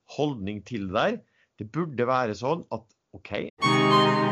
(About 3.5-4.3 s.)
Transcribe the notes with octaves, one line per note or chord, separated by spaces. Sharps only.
C3 D#3 G#3 D#4 C#6
C6